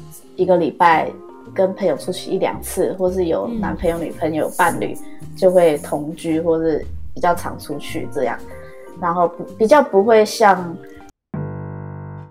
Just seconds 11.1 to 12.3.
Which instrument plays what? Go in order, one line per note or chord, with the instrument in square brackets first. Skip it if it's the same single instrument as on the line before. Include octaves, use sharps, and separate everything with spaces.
[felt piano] G1